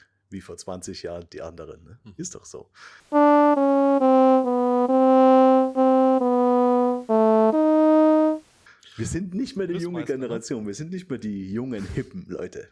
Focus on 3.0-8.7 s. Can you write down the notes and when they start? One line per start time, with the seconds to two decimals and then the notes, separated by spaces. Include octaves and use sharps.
3.13 D4
3.57 C#4
4.01 C4
4.46 B3
4.89 C4
5.77 C4
6.21 B3
7.10 A3
7.53 D#4